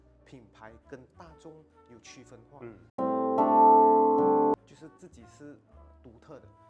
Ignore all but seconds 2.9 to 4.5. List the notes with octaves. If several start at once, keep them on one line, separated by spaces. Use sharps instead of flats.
A2 G3 C4
A3 D4
D3 G3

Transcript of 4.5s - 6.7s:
就是自己是呃独特的，